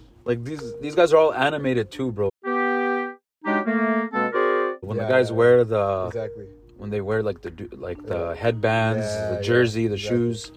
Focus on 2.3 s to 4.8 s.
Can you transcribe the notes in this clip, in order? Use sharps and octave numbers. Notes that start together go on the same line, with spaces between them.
B3 G4
F#3 G#3 D4 D#4 G4
A3 A#3
B2 G#3 A#3 C4 A4
C4 F#4 G#4 A#4 C5 D5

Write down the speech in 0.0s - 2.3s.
like these these guys are all animated too, bro.